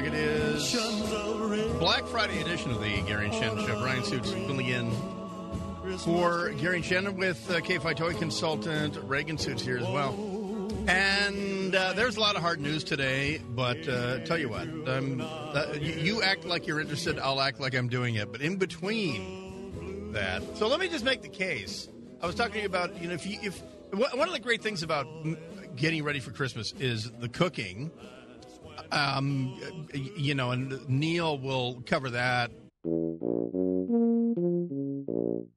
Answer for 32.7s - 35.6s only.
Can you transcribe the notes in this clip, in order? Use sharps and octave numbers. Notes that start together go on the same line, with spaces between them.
E2
A#1
F#2
A#3
F3
C#3
A#1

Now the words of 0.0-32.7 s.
It is Black Friday edition of the Gary and Shannon show. Bryan Suits filling in for Gary and Shannon with uh, KFI toy consultant Reagan Suits here as well. And uh, there's a lot of hard news today, but uh, tell you what, uh, you, act like you're interested, I'll act like I'm doing it. But in between that, so let me just make the case. I was talking to you about, you know, if you, if one of the great things about getting ready for Christmas is the cooking. Um, you know, and Neil will cover that,